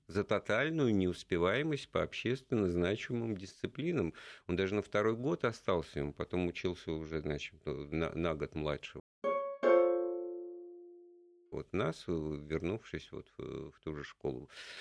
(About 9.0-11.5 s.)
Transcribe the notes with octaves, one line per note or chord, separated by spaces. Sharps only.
C#5
F4 A4 C5 C#5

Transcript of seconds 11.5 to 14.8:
вот нас, вернувшись вот в, в ту же школу